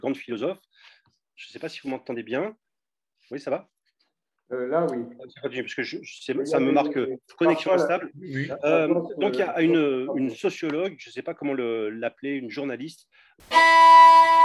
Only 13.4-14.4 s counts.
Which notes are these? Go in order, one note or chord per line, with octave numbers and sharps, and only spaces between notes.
E4 B5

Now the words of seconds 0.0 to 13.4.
grande philosophe. Je ne sais pas si vous m'entendez bien. Oui, ça va? Euh, là, oui. Parce que ça me marque connexion instable. donc, il y a une, une sociologue, je ne sais pas comment l'appeler, une journaliste,